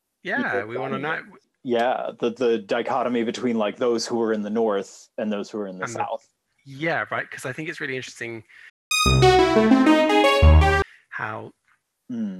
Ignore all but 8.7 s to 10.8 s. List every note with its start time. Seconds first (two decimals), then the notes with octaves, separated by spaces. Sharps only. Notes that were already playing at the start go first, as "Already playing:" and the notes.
8.91 D#6
9.06 C2
9.22 F#4
9.39 E4
9.56 A3
9.71 C4
9.86 D#4
10.09 G#4
10.24 C#5
10.42 D#2
10.61 G4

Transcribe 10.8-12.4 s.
how Mm.